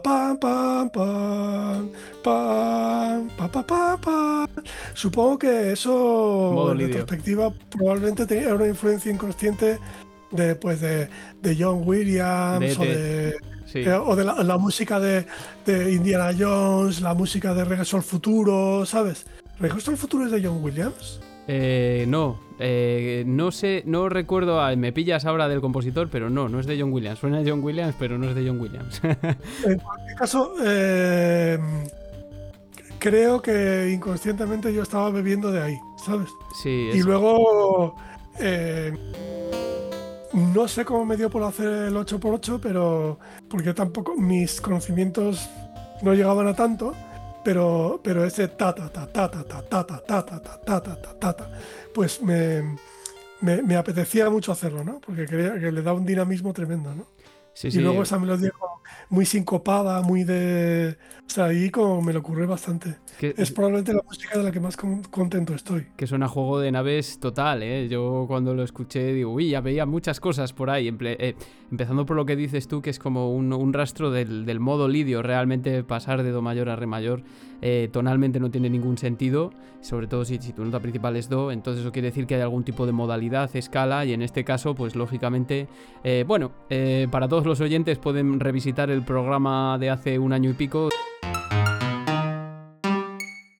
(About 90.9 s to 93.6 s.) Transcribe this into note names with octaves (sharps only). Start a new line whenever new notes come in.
A#4
F2
E6
G#2
F6
B2
D#3
G3
C#7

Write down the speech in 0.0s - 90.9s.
pam, pam, pam, pam, pa, pa, pa, pa. Supongo que eso, en retrospectiva, probablemente tenía una influencia inconsciente de, pues, de, de John Williams o de, eh, o de la, música de, de, Indiana Jones, la música de Regreso al Futuro, ¿sabes? ¿Regreso al Futuro es de John Williams? Eh, no, eh, no sé, no recuerdo, me pillas ahora del compositor, pero no, no es de John Williams. Suena de John Williams, pero no es de John Williams. en cualquier caso, eh, creo que inconscientemente yo estaba bebiendo de ahí, ¿sabes? Sí. Y luego, eh, no sé cómo me dio por hacer el 8x8, pero porque tampoco mis conocimientos no llegaban a tanto pero, pero ese ta ta ta ta ta ta ta ta ta ta ta ta ta ta pues me, me, me apetecía mucho hacerlo, ¿no? Porque creía que le da un dinamismo tremendo, ¿no? Sí, y luego esa melodía muy sincopada, muy de... O sea, ahí como me lo ocurre bastante. Es probablemente la música de la que más contento estoy. Que suena juego de naves total, ¿eh? Yo cuando lo escuché digo, uy, ya veía muchas cosas por ahí. Eh, empezando por lo que dices tú, que es como un, rastro del, modo lidio. Realmente pasar de Do mayor a Re mayor eh, tonalmente no tiene ningún sentido. Sobre todo si, si tu nota principal es Do. Entonces eso quiere decir que hay algún tipo de modalidad, escala. Y en este caso, pues lógicamente, eh, bueno, para todos los oyentes pueden revisitar el programa de hace un año y pico,